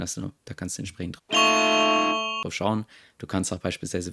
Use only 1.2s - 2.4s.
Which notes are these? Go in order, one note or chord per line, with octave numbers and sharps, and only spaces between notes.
A3 D#4 F4 C#6 F7 G7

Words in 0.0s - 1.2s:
also da kannst du entsprechend